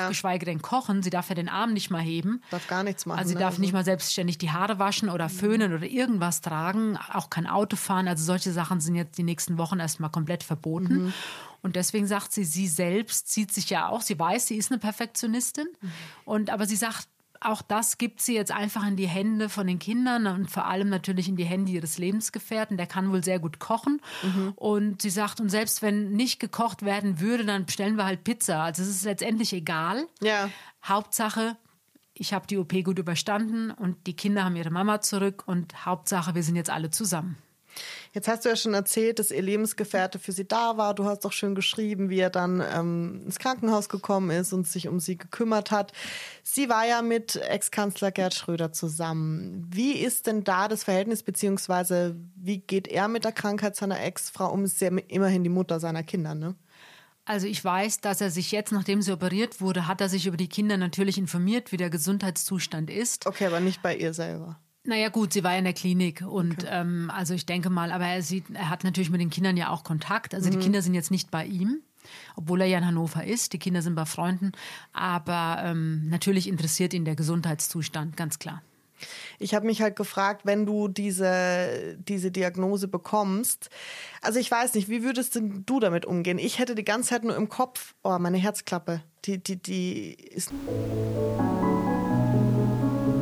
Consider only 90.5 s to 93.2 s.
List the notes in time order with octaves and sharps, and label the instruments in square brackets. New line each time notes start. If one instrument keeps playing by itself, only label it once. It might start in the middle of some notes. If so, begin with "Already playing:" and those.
Already playing: [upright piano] C#4
A2 B4
A2
A3 D5
F#3 G#5
D3 B5
B3 G#5
B2
G#3
G#3
C#4
C#3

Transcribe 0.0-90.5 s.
noch geschweige denn kochen. Sie darf ja den Arm nicht mal heben. Darf gar nichts machen. Also sie ne? darf also. nicht mal selbstständig die Haare waschen oder mhm. föhnen oder irgendwas tragen, auch kein Auto fahren. Also solche Sachen sind jetzt die nächsten Wochen erstmal komplett verboten. Mhm. Und deswegen sagt sie, sie selbst zieht sich ja auch, sie weiß, sie ist eine Perfektionistin. Mhm. Und aber sie sagt, auch das gibt sie jetzt einfach in die Hände von den Kindern und vor allem natürlich in die Hände ihres Lebensgefährten. Der kann wohl sehr gut kochen. Mhm. Und sie sagt, und selbst wenn nicht gekocht werden würde, dann bestellen wir halt Pizza. Also es ist letztendlich egal. Ja. Hauptsache, ich habe die OP gut überstanden und die Kinder haben ihre Mama zurück und Hauptsache, wir sind jetzt alle zusammen. Jetzt hast du ja schon erzählt, dass ihr Lebensgefährte für sie da war. Du hast doch schön geschrieben, wie er dann ähm, ins Krankenhaus gekommen ist und sich um sie gekümmert hat. Sie war ja mit Ex-Kanzler Gerd Schröder zusammen. Wie ist denn da das Verhältnis, beziehungsweise wie geht er mit der Krankheit seiner Ex-Frau um? Ist ja immerhin die Mutter seiner Kinder, ne? Also ich weiß, dass er sich jetzt, nachdem sie operiert wurde, hat er sich über die Kinder natürlich informiert, wie der Gesundheitszustand ist. Okay, aber nicht bei ihr selber. Naja gut, sie war ja in der Klinik und okay. ähm, also ich denke mal, aber er sieht, er hat natürlich mit den Kindern ja auch Kontakt. Also mhm. die Kinder sind jetzt nicht bei ihm, obwohl er ja in Hannover ist. Die Kinder sind bei Freunden, aber ähm, natürlich interessiert ihn der Gesundheitszustand, ganz klar. Ich habe mich halt gefragt, wenn du diese, diese Diagnose bekommst, also ich weiß nicht, wie würdest du damit umgehen? Ich hätte die ganze Zeit nur im Kopf, oh, meine Herzklappe, die, die, die ist